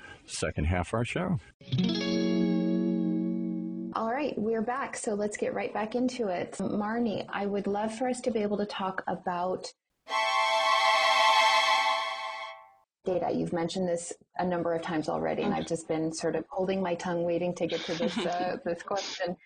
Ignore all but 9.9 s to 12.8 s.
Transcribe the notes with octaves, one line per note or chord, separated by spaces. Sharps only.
E5 G5 A5 C6 C#6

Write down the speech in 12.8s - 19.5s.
data. You've mentioned this a number of times already, and I've just been sort of holding my tongue waiting to get to this, uh, this question.